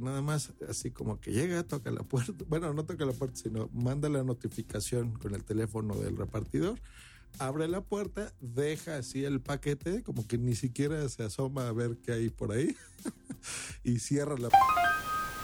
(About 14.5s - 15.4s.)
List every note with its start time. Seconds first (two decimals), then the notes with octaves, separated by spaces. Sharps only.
14.54 G5
14.61 C6
14.69 D#6
14.77 F5
14.84 G6